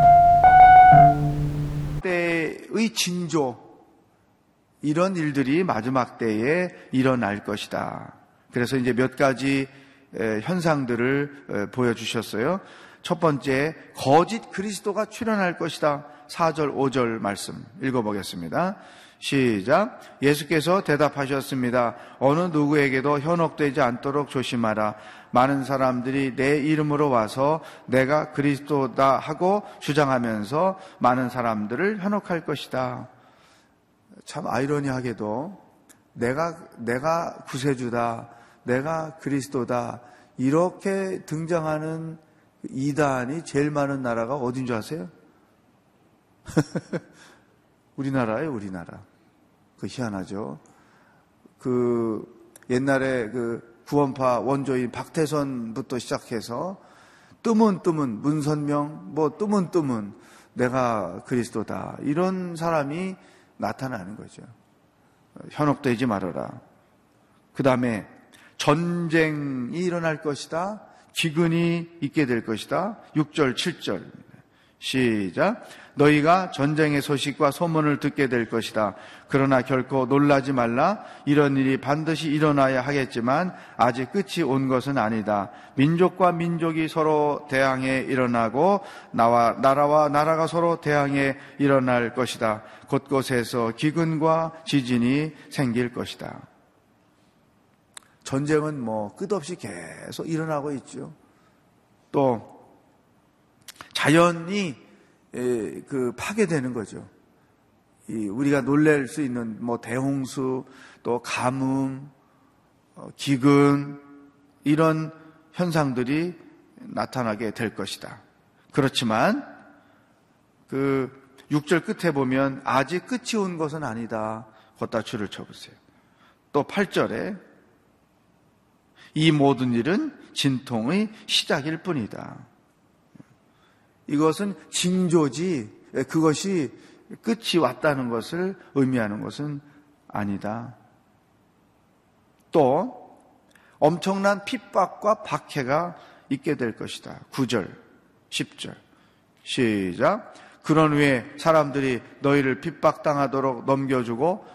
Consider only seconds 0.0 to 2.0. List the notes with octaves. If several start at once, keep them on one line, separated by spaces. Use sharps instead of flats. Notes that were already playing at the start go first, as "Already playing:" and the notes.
Already playing: F2 D3 F5
F#5
F#5
F#5
D3 F5